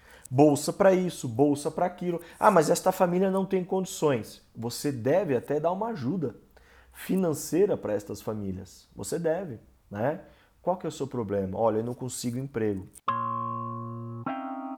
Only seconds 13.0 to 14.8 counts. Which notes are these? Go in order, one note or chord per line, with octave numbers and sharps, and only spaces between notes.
A#2 C#5 C6
C4 C#4 D#4 E5 F5 G5